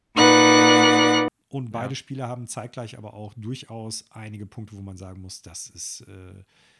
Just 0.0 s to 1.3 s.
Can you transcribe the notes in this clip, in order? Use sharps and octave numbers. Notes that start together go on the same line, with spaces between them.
A#2 D#4 B4 D5 F#5 F#6